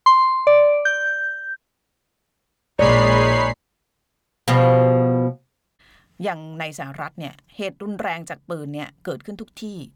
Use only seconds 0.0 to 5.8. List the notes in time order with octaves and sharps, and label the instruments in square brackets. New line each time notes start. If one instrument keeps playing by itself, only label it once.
[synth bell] C6
D5
G6
[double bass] A#1 [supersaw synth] G#3 B5 C7 [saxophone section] D#4 C#5 [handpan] D5
[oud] B2 F3 G3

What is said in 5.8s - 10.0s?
อย่างในสหรัฐเนี่ยเหตุรุนแรงจากปืนเนี่ยเกิดขึ้นทุกที่